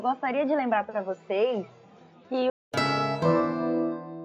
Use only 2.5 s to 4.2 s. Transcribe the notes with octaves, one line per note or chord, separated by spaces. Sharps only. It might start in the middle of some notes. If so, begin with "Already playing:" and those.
C#3 G#3 A4 A#4 E5
E3 B3 D4 E4 B4 C5 D5